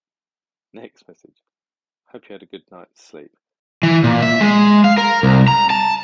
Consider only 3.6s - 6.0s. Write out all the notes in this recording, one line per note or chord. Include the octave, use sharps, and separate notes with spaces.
E3
A#2
E5
G#3
F5
A#4
C2
A#5
A5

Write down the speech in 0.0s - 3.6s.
Next message. Hope you had a good night's sleep